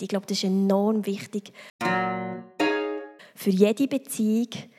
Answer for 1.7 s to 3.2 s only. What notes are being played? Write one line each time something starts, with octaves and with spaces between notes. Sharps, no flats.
A#2 F#3
D#4 G#4 C#5 F5